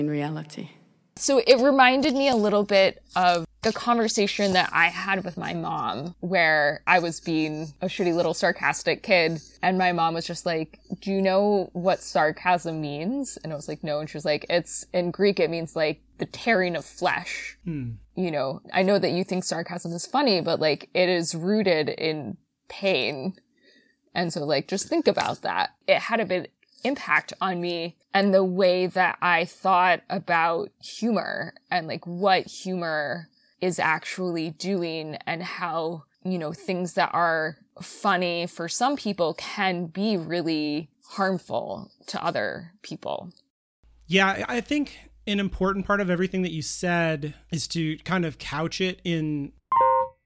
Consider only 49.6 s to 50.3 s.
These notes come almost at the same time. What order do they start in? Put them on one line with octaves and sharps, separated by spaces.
C6 A#5 C5